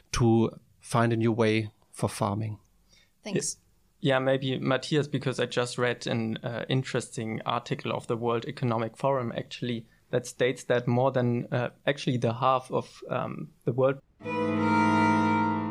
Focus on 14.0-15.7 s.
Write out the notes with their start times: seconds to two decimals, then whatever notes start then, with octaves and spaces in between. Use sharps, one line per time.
14.24 G#2 E3 A3 B4
14.58 A#4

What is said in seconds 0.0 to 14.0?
to find a new way for farming. Thanks. Yeah, maybe Matthias, because I just read an uh, interesting article of the World Economic Forum actually that states that more than uh, actually the half of um, the world